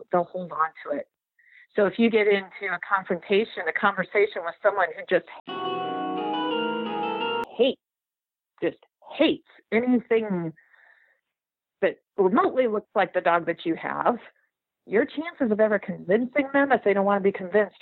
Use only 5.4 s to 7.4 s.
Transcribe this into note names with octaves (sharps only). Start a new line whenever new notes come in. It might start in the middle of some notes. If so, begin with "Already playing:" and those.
F2 C3 E3 F#4
F#4
F#2 D#3
G#2 D#3 G#4
B4
A2 E3 A#4
G2 E3 G#4
A4
B2 A#4